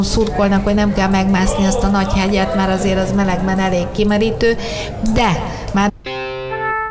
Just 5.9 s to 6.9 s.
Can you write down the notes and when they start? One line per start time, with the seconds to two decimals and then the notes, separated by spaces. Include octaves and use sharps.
6.06 G4 C5
6.51 A4